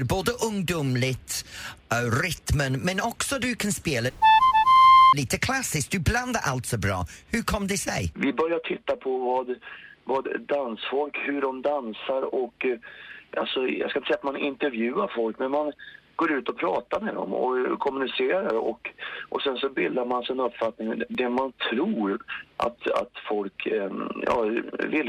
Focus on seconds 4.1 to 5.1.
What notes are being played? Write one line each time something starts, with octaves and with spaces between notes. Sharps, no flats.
A5
C6
A5
C6